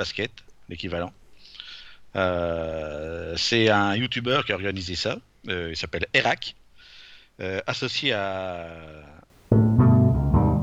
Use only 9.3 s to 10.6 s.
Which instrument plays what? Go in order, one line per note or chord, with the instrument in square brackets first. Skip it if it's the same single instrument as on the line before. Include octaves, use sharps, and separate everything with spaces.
[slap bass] A2
G2 B2 D3 A3
C#2
D#2 G#2 C3 G3